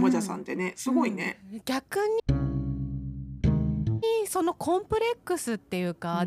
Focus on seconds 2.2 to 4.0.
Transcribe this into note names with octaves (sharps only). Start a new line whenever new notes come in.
C2 C#3
D2 C3 D#3 G#3
A2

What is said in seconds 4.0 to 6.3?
にそのコンプレックスっていうか、うん。